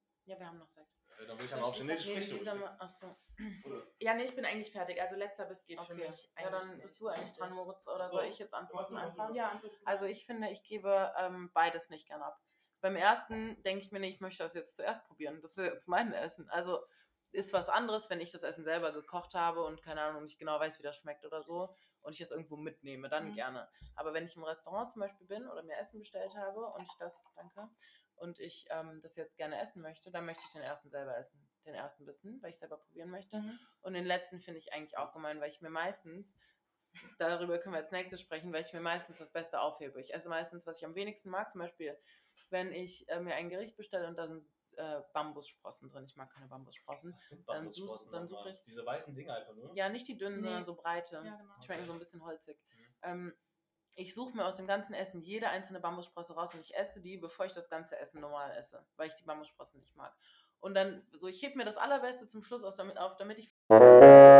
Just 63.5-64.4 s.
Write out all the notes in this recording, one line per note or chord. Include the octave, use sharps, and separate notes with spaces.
A2
B2
C#3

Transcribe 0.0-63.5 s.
Ja, wir haben noch Sekt. Äh, Dann würde ich aber auch schon. Nee, du. dieser, achso. Oder? Ja, nee, ich bin eigentlich fertig. Also letzter Biss geht für Okay. mich Ja, dann bist du so eigentlich dran, Moritz. Oder So. soll ich jetzt antworten einfach? Ja. Also ich finde, ich gebe ähm, beides nicht gern ab. Beim ersten denke ich mir, nee, ich möchte das jetzt zuerst probieren. Das ist jetzt mein Essen. Also ist was anderes, wenn ich das Essen selber gekocht habe und keine Ahnung, nicht genau weiß, wie das schmeckt oder so und ich es irgendwo mitnehme, dann Mhm. gerne. Aber wenn ich im Restaurant zum Beispiel bin oder mir Essen bestellt habe und ich das, danke, und ich ähm, das jetzt gerne essen möchte, dann möchte ich den ersten selber essen. Den ersten Bissen, weil ich selber probieren möchte. Mhm. Und den letzten finde ich eigentlich auch gemein, weil ich mir meistens, darüber können wir als nächstes sprechen, weil ich mir meistens das Beste aufhebe. Ich esse meistens, was ich am wenigsten mag. Zum Beispiel, wenn ich äh, mir ein Gericht bestelle und da sind äh, Bambussprossen drin. Ich mag keine Bambussprossen. Was sind Bambussprossen dann suche ich- Diese weißen Dinger einfach nur? Ja, nicht die dünnen, Nee. sondern so breite. Ja, genau. Die schmecken Okay. so ein bisschen holzig. Mhm. Ähm, ich suche mir aus dem ganzen Essen jede einzelne Bambussprosse raus und ich esse die, bevor ich das ganze Essen normal esse, weil ich die Bambussprossen nicht mag. Und dann, so, ich hebe mir das Allerbeste zum Schluss aus, damit, auf, damit ich